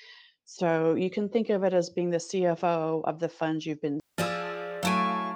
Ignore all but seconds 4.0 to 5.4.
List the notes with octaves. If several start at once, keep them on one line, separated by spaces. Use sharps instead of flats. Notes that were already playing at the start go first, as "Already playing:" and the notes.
F3 G#4 D5 A5 E6
F#3 A3 E4 F5 G#5 A5 C#6 D7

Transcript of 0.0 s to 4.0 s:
So you can think of it as being the CFO of the funds you've been